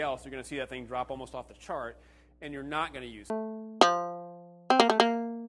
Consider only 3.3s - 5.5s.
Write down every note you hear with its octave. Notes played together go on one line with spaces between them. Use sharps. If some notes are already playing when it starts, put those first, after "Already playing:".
Already playing: A3
F3
C4
A#3
A3
A#3